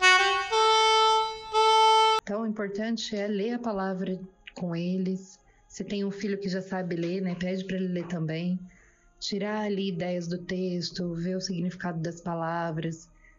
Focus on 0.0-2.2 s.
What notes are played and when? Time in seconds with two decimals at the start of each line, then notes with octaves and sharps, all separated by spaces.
0.02 F#4
0.18 G4
0.52 A4
1.54 A4